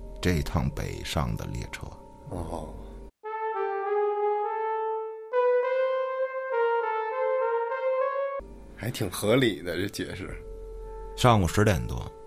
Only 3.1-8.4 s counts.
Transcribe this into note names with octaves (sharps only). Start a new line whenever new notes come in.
A4
G4
G#4
G#4
A4
B4
C5
C5
A#4
A4
C5
A#4
C5
C#5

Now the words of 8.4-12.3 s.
还挺合理的这解释。上午十点多，